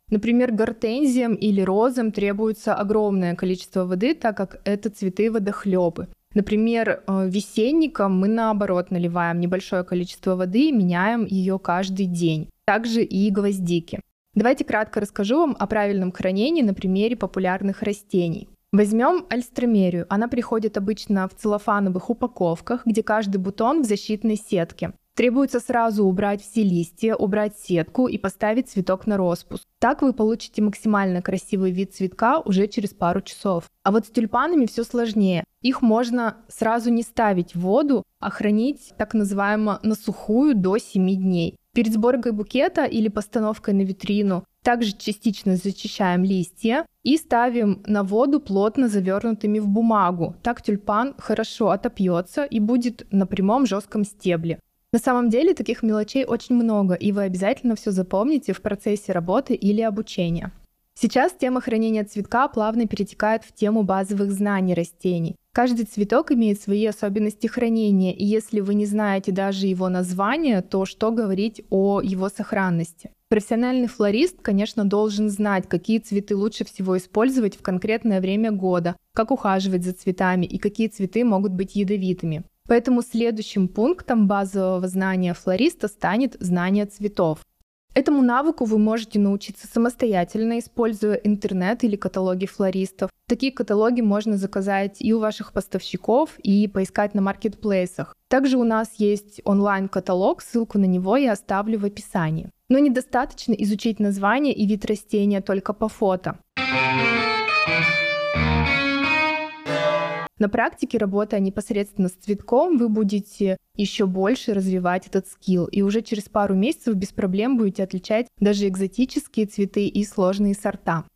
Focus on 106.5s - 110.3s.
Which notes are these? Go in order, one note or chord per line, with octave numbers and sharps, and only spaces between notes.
C4
C3
A#3
A4
D#5
E3
D5
D#2
C#4
D#4
D3 E3 D4